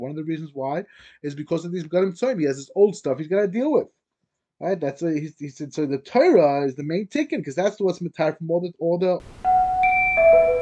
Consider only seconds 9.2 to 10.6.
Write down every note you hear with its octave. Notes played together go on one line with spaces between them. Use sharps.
F#5
D7
E5
B4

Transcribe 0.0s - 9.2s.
One of the reasons why is because of these Gadim Tzoyim. He has this old stuff he's got to deal with. Right? That's a, he, he, said so. The Torah is the main ticket because that's what's matar from all the all the